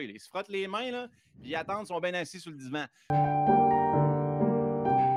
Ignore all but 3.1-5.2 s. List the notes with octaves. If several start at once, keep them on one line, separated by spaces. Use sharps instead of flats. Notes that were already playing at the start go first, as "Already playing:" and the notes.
Already playing: D3 G5
G5
G3 A#3 G5
A#5
D3
G3 A#3
C3 G5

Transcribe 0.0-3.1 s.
Ils se frottent les mains, là, puis ils attendent, sont bien assis sur le divan.